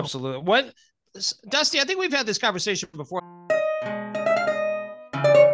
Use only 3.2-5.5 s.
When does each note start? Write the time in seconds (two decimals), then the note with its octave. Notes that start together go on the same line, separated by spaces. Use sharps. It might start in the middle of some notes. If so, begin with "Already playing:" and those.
Already playing: F3
3.50 D#5
3.82 B2 G#3
4.15 D#5
4.26 E5
4.36 F5
4.47 D#5
5.13 C#3 E3
5.24 D5
5.34 C#5